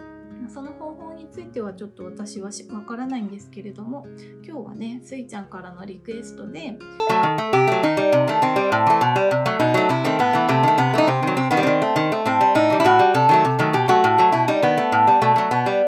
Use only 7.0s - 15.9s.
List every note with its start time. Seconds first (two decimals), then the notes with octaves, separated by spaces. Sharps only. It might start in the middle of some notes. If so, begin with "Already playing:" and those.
Already playing: A4
7.09 F#3 A3
7.23 D#3
7.38 A3
7.53 C3 G4
7.67 F#3 A3
7.83 D#3 D#4
7.97 G3
8.12 C3
8.27 D#3 A3
8.42 D#3 C4
8.56 G3
8.72 A2
8.87 E3 A3
9.01 B2
9.16 G3
9.31 C3
9.46 F#3 A3
9.59 B2 D#4
9.74 F#3 A3
9.89 C3 E4
10.04 D#3 A3 C4
10.19 A2 B3
10.33 E3 A3
10.49 C3 A3
10.63 D#3 A3
10.78 C3 B3
10.94 E3 A3 D#4
11.07 C3 C4
11.23 D#3 F#3
11.37 C3 C4
11.51 D#3 B3
11.57 G3
11.63 D#3 C4
11.82 A3
11.96 D#3
12.12 A3
12.26 A2 C4
12.41 G3
12.55 A2 D#4
12.70 E3 G3
12.80 E4
12.84 A2 F#4
12.99 G3
13.14 C3 A4
13.29 D#3 F#3 A3
13.45 C3
13.59 D#3 F#3 A3
13.73 B2 G4
13.88 F#3 A3 F#4
14.04 A2
14.18 F#3 A3
14.32 B2 E4
14.48 G3 D#4
14.62 D#3 B3
14.77 A3
14.92 A2
15.07 G3
15.22 B2 A3
15.36 F#3 A3
15.51 B2 B3
15.66 G3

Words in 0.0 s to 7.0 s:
その方法についてはちょっと私はわからないんですけれども今日はねスイちゃんからのリクエストで